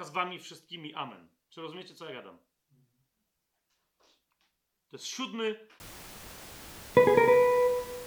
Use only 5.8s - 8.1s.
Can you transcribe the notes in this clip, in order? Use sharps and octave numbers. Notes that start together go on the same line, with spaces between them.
B4
G#4
A#4
B4